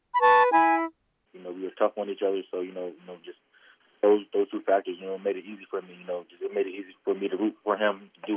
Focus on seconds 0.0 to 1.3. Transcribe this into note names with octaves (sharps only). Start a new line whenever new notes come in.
B5
B4 A5 C#6
E4 G#5 B5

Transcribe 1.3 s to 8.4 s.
You know we were tough on each other. So you know you know just those those two factors, you know, made it easy for me. You know, just it made it easy for me to root for him to do